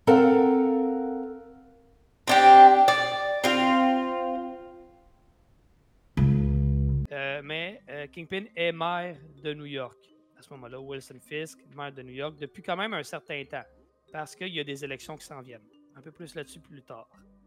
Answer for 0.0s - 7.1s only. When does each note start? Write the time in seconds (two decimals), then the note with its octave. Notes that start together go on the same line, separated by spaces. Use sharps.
0.07 C4 A4 A#4 F5 F#5
2.28 C4 D4 G4
2.88 D5
3.44 C4 F4
6.17 C#2